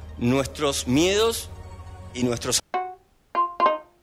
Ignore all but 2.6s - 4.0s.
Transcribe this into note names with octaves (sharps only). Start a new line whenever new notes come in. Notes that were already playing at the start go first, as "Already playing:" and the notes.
F#4
F4
F4
D#4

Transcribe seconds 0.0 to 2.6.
nuestros miedos y nuestros